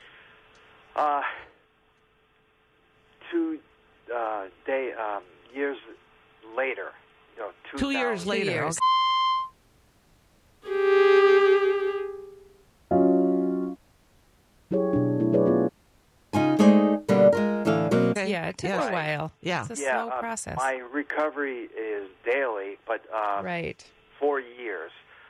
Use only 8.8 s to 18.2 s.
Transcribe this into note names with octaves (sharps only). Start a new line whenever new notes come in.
C6
G4 G#4
F#3 C#4 F4 D#5
F#3 E4 G4 G#4 C#5
B2 D4
A3 E4
F#3 G4 G#4 B4 C#5 D5
B3 F4 G#4
C#3 D#4 F4 G#5
G#3 A3 D#4 G#4 C5 D5
B2 D3 G3 A#3 B3 D4
G#3 F4 A#4
A2 D3 E3 A4 F5
B2 F#3 A#3 C4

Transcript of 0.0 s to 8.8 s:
Uh, two uh, day um, years later, you know, Two years 2000 later, years.